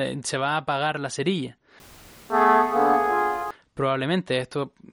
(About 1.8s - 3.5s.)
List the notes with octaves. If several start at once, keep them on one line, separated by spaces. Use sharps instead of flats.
A3 B3 G#4
D3 A#3 B3 G#4
F4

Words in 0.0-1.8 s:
Se va a apagar la cerilla